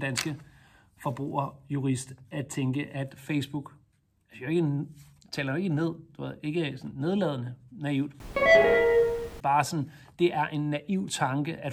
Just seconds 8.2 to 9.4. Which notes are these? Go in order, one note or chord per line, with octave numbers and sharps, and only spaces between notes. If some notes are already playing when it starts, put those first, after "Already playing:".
C#5
E5
G#4
A#4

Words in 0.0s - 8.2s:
danske forbrugerjurist at tænke, at Facebook, altså jeg ikke, taler jo ikke ned, du ved, ikke sådan nedladende naivt,